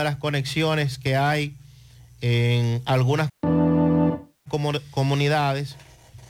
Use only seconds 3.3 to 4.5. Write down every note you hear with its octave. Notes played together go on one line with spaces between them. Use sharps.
E2 D4